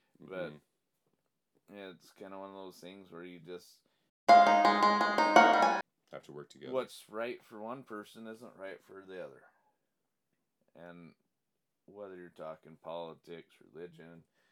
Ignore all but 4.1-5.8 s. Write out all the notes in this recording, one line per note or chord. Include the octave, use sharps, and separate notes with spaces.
G#3 F5
D#4
G#3
G#3
G#3
D#4
A#3 F#5
G3
G#5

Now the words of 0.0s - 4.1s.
mm-hmm. but it's kind of one of those things where you just